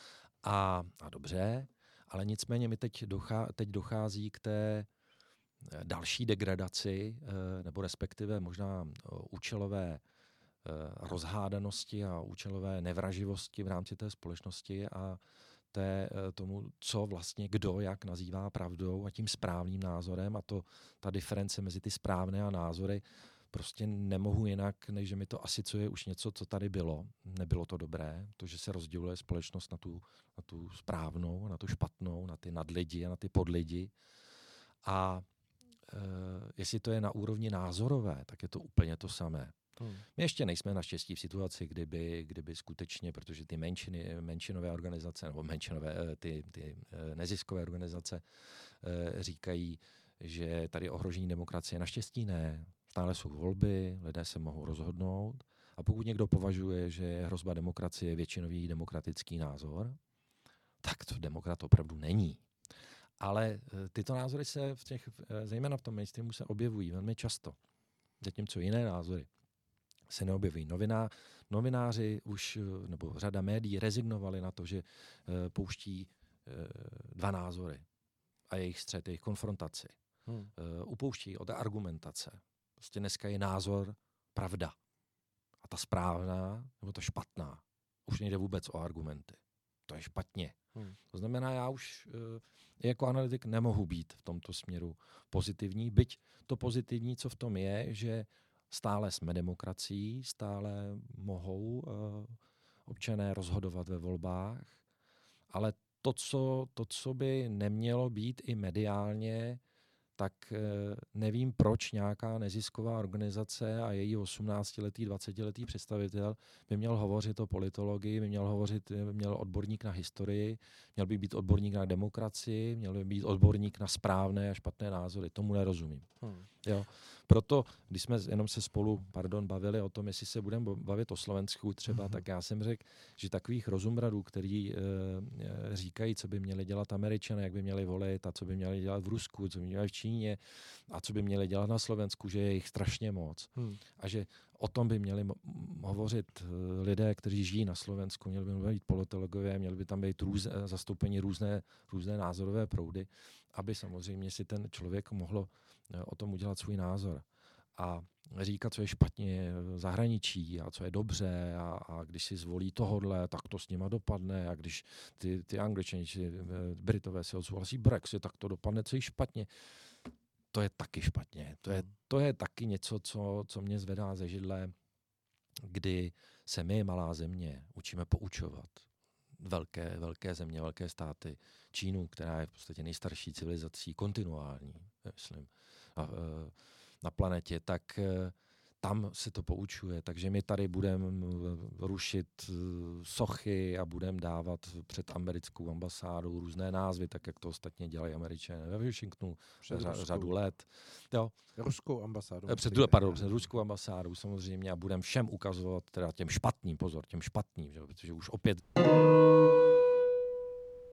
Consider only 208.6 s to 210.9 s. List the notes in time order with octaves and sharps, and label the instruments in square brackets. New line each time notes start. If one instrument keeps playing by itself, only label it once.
[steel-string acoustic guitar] F3
[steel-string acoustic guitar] D#3 [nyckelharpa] B4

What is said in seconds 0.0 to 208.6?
A, a dobře, ale nicméně mi teď, dochá, teď dochází k té eh, další degradaci, eh, nebo respektive možná eh, účelové rozhádanosti a účelové nevraživosti v rámci té společnosti a té, tomu, co vlastně kdo jak nazývá pravdou a tím správným názorem a to ta diference mezi ty správné a názory prostě nemohu jinak, než že mi to asi co je už něco, co tady bylo. Nebylo to dobré, to, že se rozděluje společnost na tu, na tu správnou, na tu špatnou, na ty nadlidi a na ty podlidi. A e, jestli to je na úrovni názorové, tak je to úplně to samé. Hmm. My ještě nejsme naštěstí v situaci, kdyby, kdyby skutečně, protože ty menšiny, menšinové organizace nebo menšinové, e, ty, ty e, neziskové organizace říkají, že tady ohrožení demokracie. Naštěstí ne. Stále jsou volby, lidé se mohou rozhodnout. A pokud někdo považuje, že je hrozba demokracie většinový demokratický názor, tak to demokrat opravdu není. Ale e, tyto názory se v těch, e, zejména v tom mainstreamu se objevují velmi často. Zatímco jiné názory se neobjevují. Noviná, novináři už, e, nebo řada médií rezignovali na to, že pouští dva názory a jejich střet, jejich konfrontaci. Hmm. Upouští od argumentace. Prostě dneska je názor pravda. A ta správná nebo ta špatná. Už nejde vůbec o argumenty. To je špatně. Hmm. To znamená, já už e, jako analytik nemohu být v tomto směru pozitivní, byť to pozitivní, co v tom je, že stále jsme demokracií, stále mohou e, občané rozhodovat ve volbách, ale to co, to, co by nemělo být i mediálně tak eh, nevím, proč nějaká nezisková organizace a její 18-letý, 20-letý představitel by měl hovořit o politologii, by měl hovořit, by měl odborník na historii, měl by být odborník na demokracii, měl by být odborník na správné a špatné názory. Tomu nerozumím. Hmm. Jo. Proto, když jsme jenom se spolu, pardon, bavili o tom, jestli se budeme bavit o Slovensku třeba, hmm. tak já jsem řekl, že takových rozumradů, který e, říkají, co by měli dělat Američané, jak by měli volit a co by měli dělat v Rusku, co by měli v Číně a co by měli dělat na Slovensku, že je jich strašně moc. Hmm. A že o tom by měli hovořit eh, lidé, kteří žijí na Slovensku, měli by být politologové, měli by tam být růz, zastoupení různé, různé názorové proudy, aby samozřejmě si ten člověk mohlo eh, o tom udělat svůj názor. A říkat, co je špatně v zahraničí a co je dobře a, a když si zvolí tohodle, tak to s nima dopadne a když ty, ty angličani či eh, Britové si odsouhlasí Brexit, tak to dopadne co je špatně. To je taky špatně. To je, to je taky něco, co, co mě zvedá ze židle, kdy se my, malá země, učíme poučovat velké, velké země, velké státy, Čínu, která je v podstatě nejstarší civilizací, kontinuální, myslím, na, eh, na planetě, tak eh, tam se to poučuje, takže my tady budeme rušit eh, sochy a budeme dávat před americkou ambasádou různé názvy, tak jak to ostatně dělají američané ve Washingtonu před řa, řadu let. Jo. Ruskou ambasádou. Eh, před, pardon, před ruskou ambasádou samozřejmě a budeme všem ukazovat, teda těm špatným, pozor, těm špatným, že? protože už opět